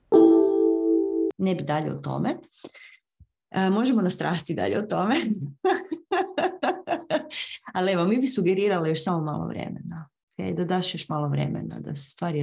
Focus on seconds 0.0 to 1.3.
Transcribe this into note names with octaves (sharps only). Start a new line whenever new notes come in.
E4 G4 A4